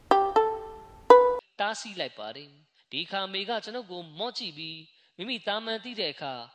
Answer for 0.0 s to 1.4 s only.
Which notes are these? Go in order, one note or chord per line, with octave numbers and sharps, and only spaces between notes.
G4
A4
B4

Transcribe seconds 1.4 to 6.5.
တားဆီးလိုက်ပါတယ်ဒီခါမေကကျွန်ုပ်ကိုမော့ကြည့်ပြီးမိမိတာမန်သိတဲ့အခါ